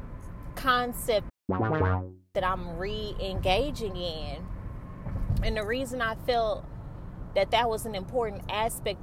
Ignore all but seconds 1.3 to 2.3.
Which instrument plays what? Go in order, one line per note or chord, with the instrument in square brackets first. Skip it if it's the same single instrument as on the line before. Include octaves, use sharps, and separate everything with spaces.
[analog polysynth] F#2
A2
D#3
F#2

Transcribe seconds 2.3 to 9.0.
that I'm re engaging in. And the reason I felt that that was an important aspect